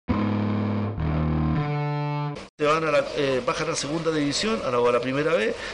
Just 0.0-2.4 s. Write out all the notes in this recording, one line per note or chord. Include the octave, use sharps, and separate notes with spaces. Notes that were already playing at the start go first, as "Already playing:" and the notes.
G#2 B3
D#1
D3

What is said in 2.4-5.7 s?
se van a la, eh, bajan a segunda división, a la, primera vez,